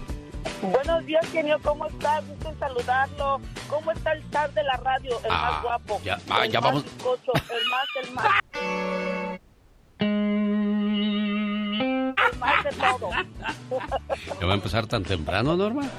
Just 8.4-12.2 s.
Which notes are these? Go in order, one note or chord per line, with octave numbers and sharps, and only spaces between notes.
F#3 A3 D4 B4 C#5
G#3
C4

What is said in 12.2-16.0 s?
el más de todo. ¿Ya va a empezar tan temprano, Norma?